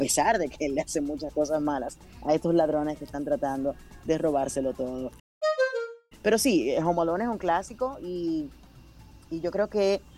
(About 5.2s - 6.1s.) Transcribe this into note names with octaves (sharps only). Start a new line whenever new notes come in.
D#5
C5
A#4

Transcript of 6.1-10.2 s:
Pero sí, eh, Home Alone es un clásico y, y yo creo que